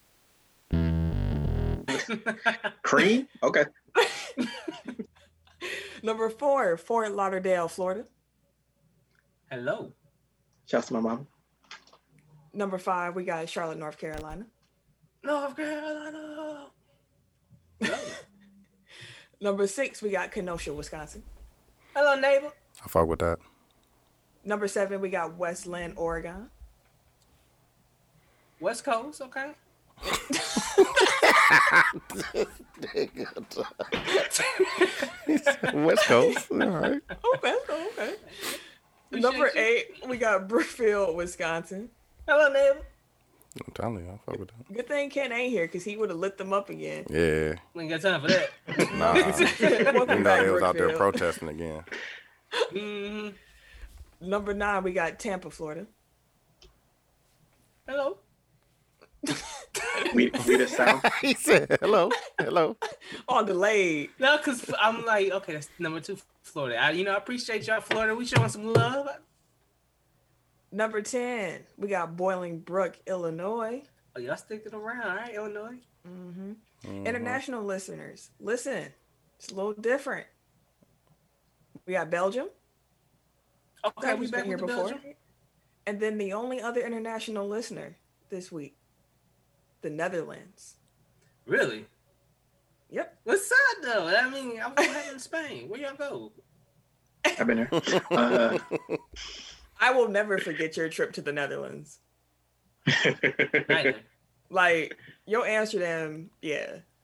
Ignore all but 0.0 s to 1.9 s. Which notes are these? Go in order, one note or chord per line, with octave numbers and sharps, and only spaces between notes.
E2
G1
D2
E1